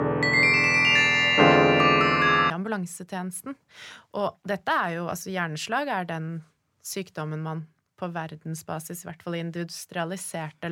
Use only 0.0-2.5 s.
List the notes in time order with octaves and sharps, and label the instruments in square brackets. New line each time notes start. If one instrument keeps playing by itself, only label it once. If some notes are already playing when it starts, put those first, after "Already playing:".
Already playing: [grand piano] E1 E2 D3
[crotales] B6
C7
D7
E7
E7
D7
F7
A6
[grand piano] E2 D3 G#3 C4 F4
[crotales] D6
E6
G#6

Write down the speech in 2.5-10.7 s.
ambulansetjenesten. Og dette er jo Altså, hjerneslag er den sykdommen man på verdensbasis, i hvert fall i industrialiserte